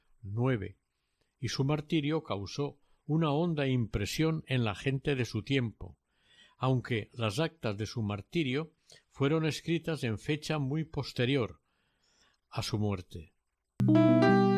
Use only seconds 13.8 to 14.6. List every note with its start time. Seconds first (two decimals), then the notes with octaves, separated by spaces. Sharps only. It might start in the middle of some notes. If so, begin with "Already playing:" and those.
Already playing: B2 G3
13.88 D#4
13.95 E4
14.08 B3
14.22 G4
14.29 G3